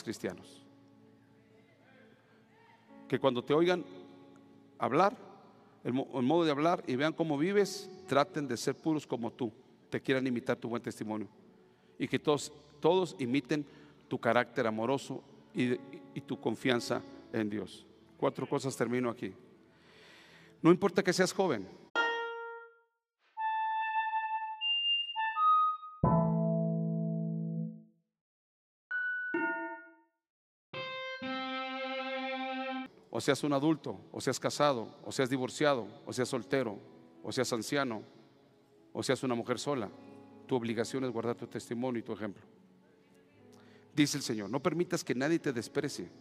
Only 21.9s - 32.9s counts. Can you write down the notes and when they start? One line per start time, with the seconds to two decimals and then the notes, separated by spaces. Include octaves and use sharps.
21.95 A#4
23.37 A5
24.61 F7
25.16 A5
25.36 D#6
26.03 E3 A3
28.91 F#6
29.34 E4
30.74 C5
31.22 C4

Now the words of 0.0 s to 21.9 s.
cristianos. Que cuando te oigan hablar, el, modo de hablar y vean cómo vives, traten de ser puros como tú, te quieran imitar tu buen testimonio. Y que todos, todos imiten tu carácter amoroso y, y tu confianza en Dios. Cuatro cosas termino aquí. No importa que seas joven,